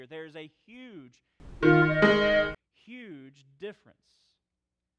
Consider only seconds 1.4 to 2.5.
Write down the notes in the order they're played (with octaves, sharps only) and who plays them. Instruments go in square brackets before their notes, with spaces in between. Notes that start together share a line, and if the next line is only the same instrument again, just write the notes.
[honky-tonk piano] D#3 [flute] F4
[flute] D#5
[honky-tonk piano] G#3
[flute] D#5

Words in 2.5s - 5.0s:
huge difference.